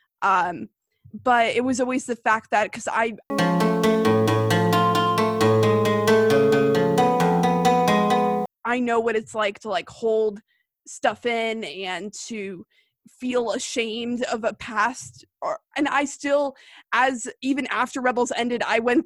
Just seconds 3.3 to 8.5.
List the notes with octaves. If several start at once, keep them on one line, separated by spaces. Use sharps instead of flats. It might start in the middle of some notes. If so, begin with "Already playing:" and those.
Already playing: G#3 C#4
F3
A3
A3
A2
A2
F3
F4
F4
A3
A2
G#3
G#3
A3
C#3
C#3
F3
B3
F2
B3
B3
G#3
B3